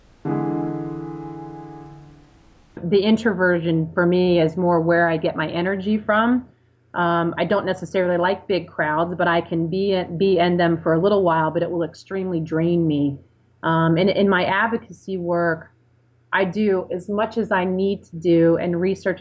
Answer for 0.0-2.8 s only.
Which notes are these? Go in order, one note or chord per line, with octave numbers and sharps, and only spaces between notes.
D3 E3 G#3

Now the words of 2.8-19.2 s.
the, introversion for me is more where I get my energy from. Um, I don't necessarily like big crowds, but I can be be in them for a little while, but it will extremely drain me. Um, and in my advocacy work, I do as much as I need to do and research